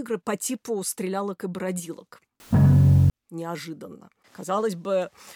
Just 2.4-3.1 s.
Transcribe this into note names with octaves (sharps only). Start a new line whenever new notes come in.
F#2 C#3 G#3 A#3
B3